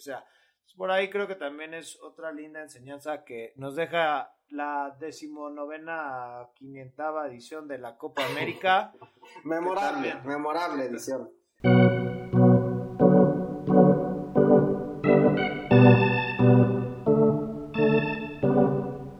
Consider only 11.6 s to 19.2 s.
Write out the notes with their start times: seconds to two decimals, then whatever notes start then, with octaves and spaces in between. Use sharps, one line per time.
11.64 B2 F#3 B3 F#5
12.33 B2 F#3 B3
13.00 D3 F#3 B3
13.67 D3 F#3 B3
14.35 D3 G3 B3
15.04 D3 G3 B3 E5
15.37 F#5
15.71 B2 G3 B3 A5
16.39 B2 G3 B3
17.06 D3 A3
17.74 D3 A3 A5
18.43 C#3 G3 B3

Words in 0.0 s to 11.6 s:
sea. Por ahí creo que también es otra linda enseñanza que nos deja la decimonovena quinientava edición de la Copa América. memorable, memorable edición.